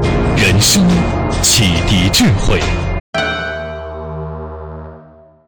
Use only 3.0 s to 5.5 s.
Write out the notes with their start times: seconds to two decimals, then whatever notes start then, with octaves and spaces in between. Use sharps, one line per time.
3.14 D#2 E5 F#5 G5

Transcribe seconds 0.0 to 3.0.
人生启迪智慧，